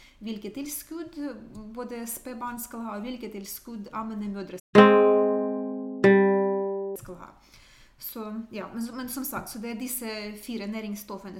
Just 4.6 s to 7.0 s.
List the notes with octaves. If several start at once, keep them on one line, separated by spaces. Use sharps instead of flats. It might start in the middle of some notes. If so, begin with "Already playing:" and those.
G#3 C4
G3